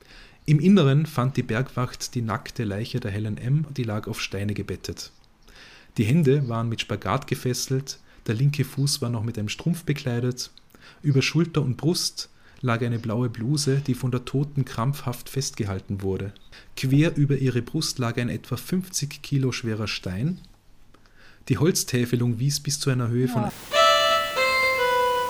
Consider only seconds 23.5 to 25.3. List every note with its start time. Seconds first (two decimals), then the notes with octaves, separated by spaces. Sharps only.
23.72 D5 E5
24.36 C5
24.78 B4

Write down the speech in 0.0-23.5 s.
Im Inneren fand die Bergwacht die nackte Leiche der Helen M., die lag auf Steine gebettet. Die Hände waren mit Spagat gefesselt, der linke Fuß war noch mit einem Strumpf bekleidet, über Schulter und Brust lag eine blaue Bluse, die von der Toten krampfhaft festgehalten wurde. Quer über ihre Brust lag ein etwa 50 Kilo schwerer Stein. Die Holztäfelung wies bis zu einer Höhe von Ja.